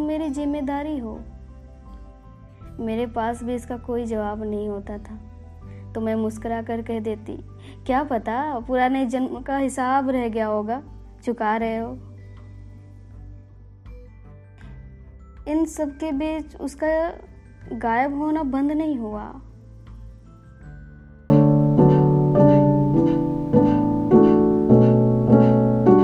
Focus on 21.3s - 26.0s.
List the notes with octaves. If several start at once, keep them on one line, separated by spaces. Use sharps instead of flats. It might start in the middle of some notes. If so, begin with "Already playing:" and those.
Already playing: D3 A3 D4 C#5
D3 F#3 B3 D4
C#3 G3 D4 D5
E3 B3 D4
A2 E3 B3 D4 B4
E3 A3 D4 F#4
B2 A3 C#4
B2 A3 C#4
G3 D4 F#4